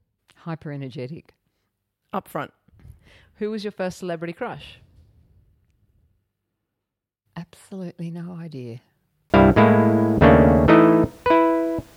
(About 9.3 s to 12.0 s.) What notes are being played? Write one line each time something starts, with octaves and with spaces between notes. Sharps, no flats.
C2 G2 G3 E4 F5
A2 G#3 A#3 E4
D#2 C#3 A3 A#3 C#4 D4
E3 A3 D#4 E4 D#5
E4 B4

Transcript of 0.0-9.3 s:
Hyper energetic. Upfront. Who was your first celebrity crush? Absolutely no idea.